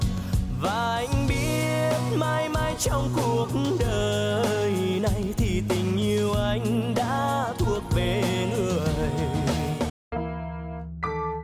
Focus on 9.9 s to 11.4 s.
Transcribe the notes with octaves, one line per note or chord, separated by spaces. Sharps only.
D2 E3 A#3 E4
D#3 A4 D6 B6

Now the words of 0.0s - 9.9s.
Và anh biết mãi mãi trong cuộc đời này thì tình yêu anh đã thuộc về người.